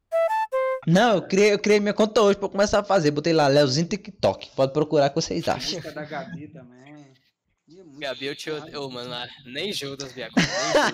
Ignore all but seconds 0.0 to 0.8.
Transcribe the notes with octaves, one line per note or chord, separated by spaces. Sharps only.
E5
A5
C5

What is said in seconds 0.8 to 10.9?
Não, eu criei, eu criei minha conta hoje pra eu começar a fazer. Botei lá, Leozinho TikTok. Pode procurar o que vocês A acham. música da Gabi também. É Gabi, eu te odeio, mano. ah, Nem Judas, Judas.